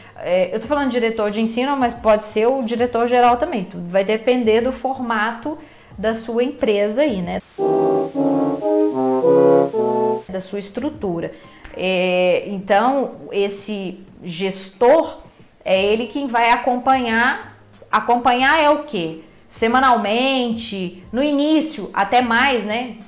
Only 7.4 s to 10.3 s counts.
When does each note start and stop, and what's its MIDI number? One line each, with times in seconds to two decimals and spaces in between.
7.60 8.04 42
7.60 8.04 51
7.60 8.04 52
7.60 8.04 58
7.60 8.04 61
7.60 8.04 67
8.15 8.54 41
8.15 8.54 50
8.15 8.54 51
8.15 8.54 61
8.60 8.85 63
8.60 8.85 68
8.92 9.19 48
9.22 9.63 49
9.22 9.63 53
9.22 9.63 71
9.73 10.14 47
9.73 10.14 57
9.73 10.14 69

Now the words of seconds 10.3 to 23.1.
Da sua estrutura. É, então, esse gestor é ele quem vai acompanhar. Acompanhar é o quê? Semanalmente, no início, até mais, né?